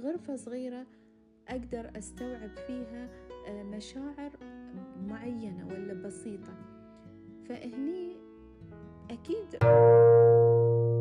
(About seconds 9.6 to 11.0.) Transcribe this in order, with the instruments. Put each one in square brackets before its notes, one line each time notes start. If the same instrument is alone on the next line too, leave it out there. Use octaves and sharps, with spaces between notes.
[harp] A#2